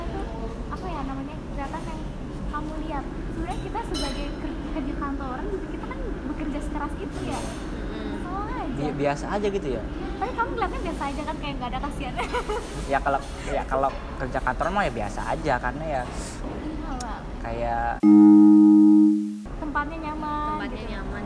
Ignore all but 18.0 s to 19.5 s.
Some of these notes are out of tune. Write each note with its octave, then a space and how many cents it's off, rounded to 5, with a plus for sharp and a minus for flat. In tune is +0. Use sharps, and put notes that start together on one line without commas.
G#3 +10 D#4 +0